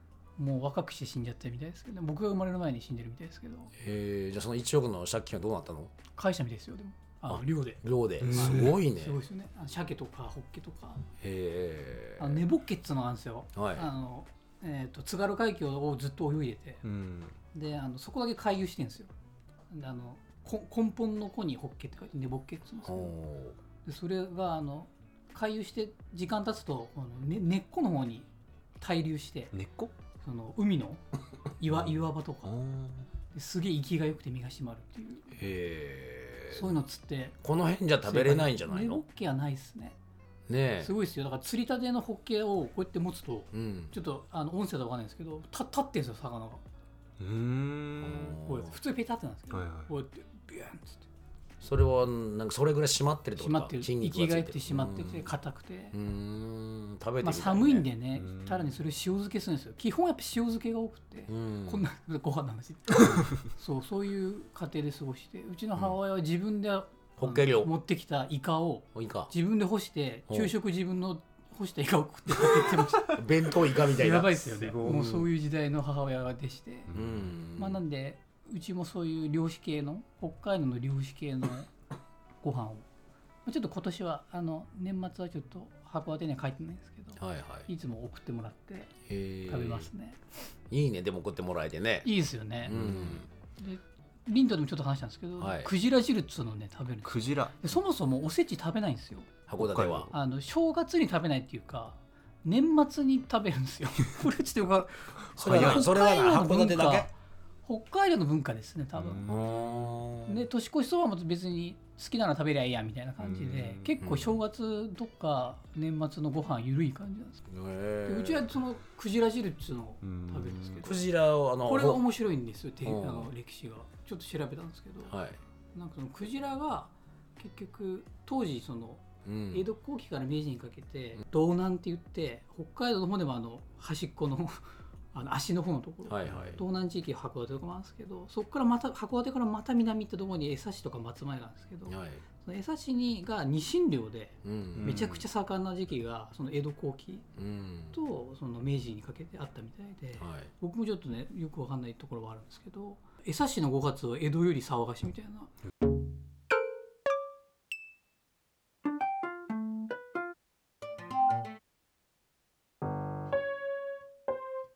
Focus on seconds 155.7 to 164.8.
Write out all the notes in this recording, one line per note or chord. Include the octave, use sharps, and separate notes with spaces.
D#2 C#3
A4 A#4 C5 F#6 D7
C#5 D6
E7
D4
G5
F4
A3
B4
F4
D5
F3
C4
A#2
A3
G1
C#5
C5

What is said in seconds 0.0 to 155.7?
もう若くして死んじゃったみたいですけど僕が生まれる前に死んでるみたいですけど。えー、じゃあその1億の借金はどうなったの？会社みたいですよでも。あの漁で。寮で。すごいね。すごいですよね。あの鮭とかホッケとか。へあの寝ぼっけっつうのがあるんですよ、はい。あのえー、と津軽海峡をずっと泳いでてうん。であのそこだけ回遊してるんですよ。であのこ根本の子にホッケって書いて寝ぼっけっつうんですえよでそれがあの回遊して時間経つとね、根っこの方に滞留して根っこ？その海の岩 岩場とか。すげえ息が良くて身が締まるっていう。へえそういうの釣ってこの辺じゃ食べれないんじゃないホのッケはないですねねえ。すごいですよ。だから釣りたてのホッケをこうやって持つとうん。ちょっとあの音声では分かんないですけどた立ってんですよ魚が。うーん。こうやって普通ペタってなんですけど、はいはい。こうやってビューンっつって。それはなんかそれぐらい締まってるってことか？締まってる。筋肉息が良くてつい締まっててうん。硬くて。うーん。食べてね。まあ、寒いんでねうん。ただにそれを塩漬けするんですよ。基本やっぱ塩漬けが多くて、うん。こんなご飯の話。そうそういう家庭で過ごしてうちの母親は自分で、ホッケ漁持ってきたイカをいいか自分で干してうん昼食自分の干したイカを食って食ってました 弁当イカみたいな。やばいですよね。もうそういう時代の母親でして、うん。まあなんでうちもそういう漁師系の北海道の漁師系のご飯を。まあちょっと今年はあの年末はちょっと函館には帰ってないんですけどはいはい。いつも送ってもらって食べますね、いいね。でも送ってもらえてね。いいですよね、うん。でリンドでもちょっと話したんですけど、はい。クジラ汁っつうのをね食べるんですよ。クジラ。でそもそもおせち食べないんですよ。函館は。あの正月に食べないっていうか年末に食べるんですよ。これちょっとよくそれは北それは海道の函館だけ？北海道の文化ですね多分、うん。で年越しそばも別に好きなら食べりゃいいやみたいな感じでうん。結構正月とか年末のご飯ゆるい感じなんですけど。うちはそのクジラ汁っつうのを食べるんですけど。クジラをあのこれが面白いんですよてあうん。の歴史が。ちょっと調べたんですけど。はい。なんかそのクジラが結局当時そのうん。江戸後期から明治にかけて道南って言って北海道の方でもあの端っこのあの足の方のところ、はいはい。道南地域函館とかもあるんですけどそこからまた函館からまた南ってところに江差市とか松前があるんですけど、はい。その江差市にがニシン漁でうん。めちゃくちゃ盛んな時期がその江戸後期うん。とその明治にかけてあったみたいで、はい。僕もちょっとねよくわかんないところはあるんですけど江差市の5月は江戸より騒がしみたいな